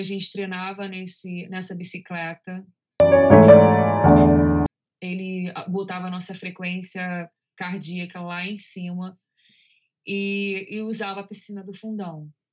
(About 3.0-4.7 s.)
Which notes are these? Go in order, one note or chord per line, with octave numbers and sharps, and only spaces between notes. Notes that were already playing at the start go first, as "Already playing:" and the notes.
Already playing: F#2 E3 D5
C#5
G#2 E3 A3 C#5
D5
E2 D3 A3